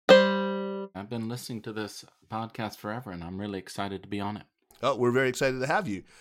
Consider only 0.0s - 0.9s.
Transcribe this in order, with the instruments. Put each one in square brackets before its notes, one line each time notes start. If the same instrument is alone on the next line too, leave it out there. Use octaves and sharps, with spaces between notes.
[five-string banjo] G3 C5